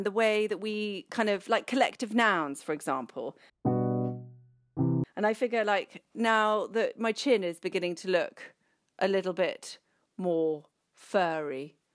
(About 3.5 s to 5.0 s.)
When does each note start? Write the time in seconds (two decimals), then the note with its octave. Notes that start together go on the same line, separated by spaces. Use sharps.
3.65 B2 G3 B3 D4 F#4
4.77 C3 E3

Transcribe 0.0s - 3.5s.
the way that we kind of like collective nouns, for example?